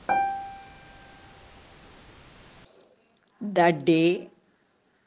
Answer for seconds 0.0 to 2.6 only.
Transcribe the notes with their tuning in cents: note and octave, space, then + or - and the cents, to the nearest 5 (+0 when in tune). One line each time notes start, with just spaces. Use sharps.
G5 +5